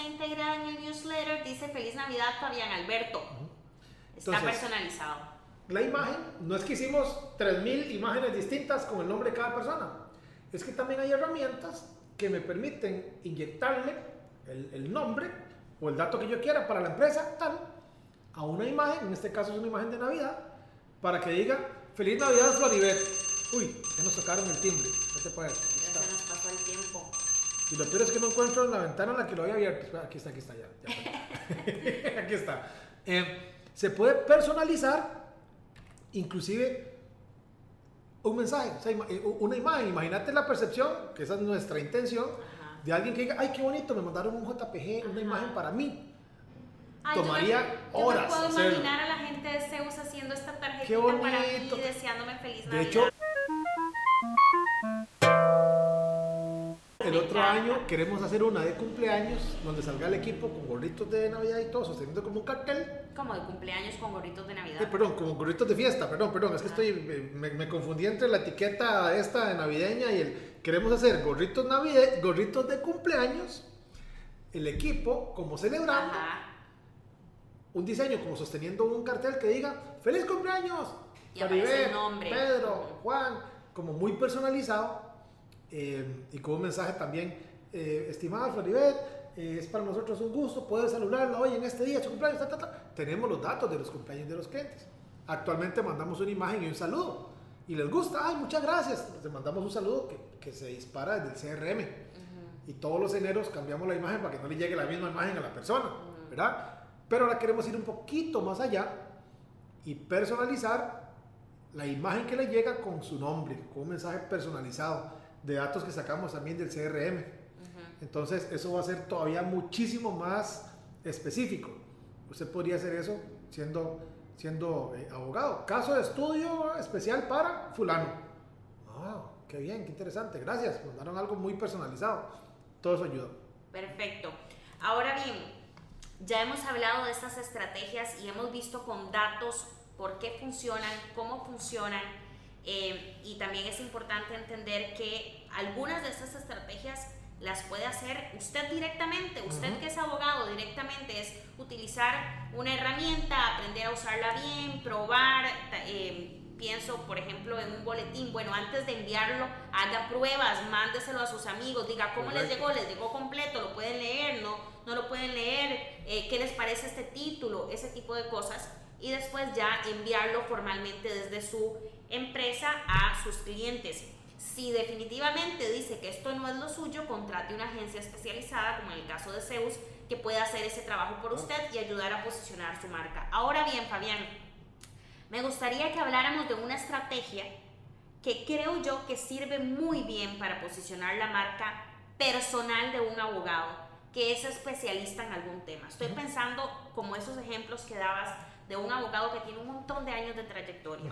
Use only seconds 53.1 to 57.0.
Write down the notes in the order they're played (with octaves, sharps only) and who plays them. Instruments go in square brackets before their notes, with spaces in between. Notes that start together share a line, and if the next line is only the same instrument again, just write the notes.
[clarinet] D#5
C#5
D#4
F5
E4
A#5
C6
A#3
C#6
F4
A#5
A3
[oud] E3 C5 D5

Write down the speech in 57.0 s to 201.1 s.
el otro año queremos hacer una de cumpleaños donde salga el equipo con gorritos de Navidad y todo, sosteniendo como un cartel. Como de cumpleaños con gorritos de Navidad. Eh, perdón, como gorritos de fiesta, perdón, perdón, es que estoy, me, confundí entre la etiqueta esta de navideña y el, queremos hacer gorritos, navide, gorritos de cumpleaños, el equipo como celebrando. Ajá un diseño como sosteniendo un cartel que diga ¡Feliz cumpleaños! Y el nombre. Pedro, Juan, como muy personalizado eh, y con un mensaje también, eh, estimada Floribet, eh, es para nosotros un gusto poder saludarla hoy en este día, su cumpleaños, tenemos los datos de los cumpleaños de los clientes. Actualmente mandamos una imagen y un saludo. Y les gusta, ay, muchas gracias. Les mandamos un saludo que, que se dispara desde el CRM. y todos los eneros cambiamos la imagen para que no le llegue la misma imagen a la persona, ¿verdad? Pero ahora queremos ir un poquito más allá y personalizar la imagen que le llega con su nombre, con un mensaje personalizado de datos que sacamos también del CRM. Entonces eso va a ser todavía muchísimo más específico. Usted podría hacer eso siendo, siendo eh, abogado. Caso de estudio especial para fulano. Ah, qué bien, qué interesante. Gracias. Mandaron algo muy personalizado. Todo eso ayuda. Perfecto. Ahora bien, ya hemos hablado de estas estrategias y hemos visto con datos por qué funcionan, cómo funcionan. Eh, y también es importante entender que algunas de estas estrategias las puede hacer usted directamente. Usted que es abogado directamente es utilizar una herramienta, aprender a usarla bien, probar. Eh, pienso, por ejemplo, en un boletín, bueno, antes de enviarlo, haga pruebas, mándeselo a sus amigos, diga cómo les llegó, les llegó completo, lo pueden leer, no, no lo pueden leer, eh, qué les parece este título, ese tipo de cosas. Y después ya enviarlo formalmente desde su empresa a sus clientes. Si definitivamente dice que esto no es lo suyo, contrate una agencia especializada, como en el caso de Zeus, que pueda hacer ese trabajo por usted y ayudar a posicionar su marca. Ahora bien, Fabián, me gustaría que habláramos de una estrategia que creo yo que sirve muy bien para posicionar la marca personal de un abogado que es especialista en algún tema. Estoy pensando como esos ejemplos que dabas de un abogado que tiene un montón de años de trayectoria,